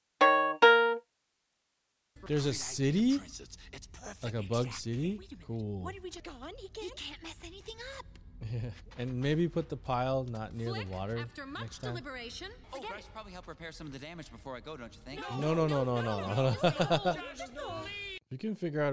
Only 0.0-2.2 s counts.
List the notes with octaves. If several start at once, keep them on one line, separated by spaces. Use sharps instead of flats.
D#3 C#5
A#3 A#4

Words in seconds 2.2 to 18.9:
for There's a city, Princess, it's perfect. like a bug Exactly. city. Wait a. Cool. What did we just gone? He He can't. can't mess anything up. Yeah. And maybe put the pile not near Flick, the water after much next time. deliberation, Oh, I should probably help repair some of the damage before I go, don't you think? No, no, no, no, no. it. Just no. You can figure out